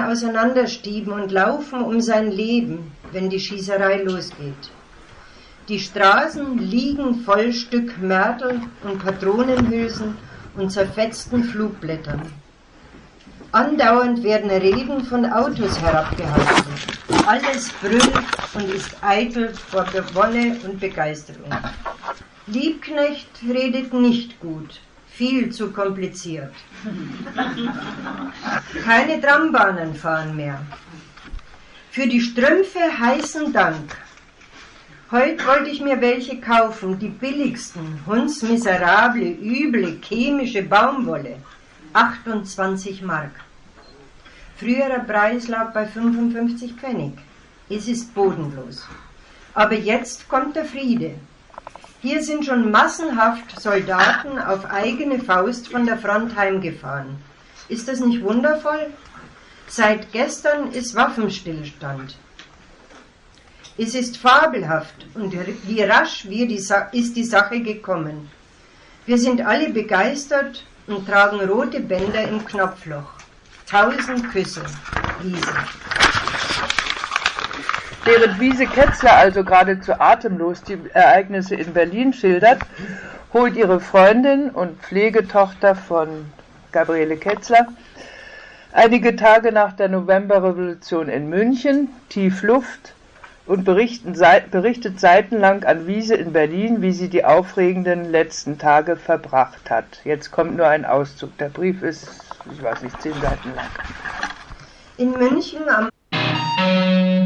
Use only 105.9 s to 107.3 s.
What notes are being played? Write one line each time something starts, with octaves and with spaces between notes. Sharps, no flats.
B2 D#3
A#5
F#3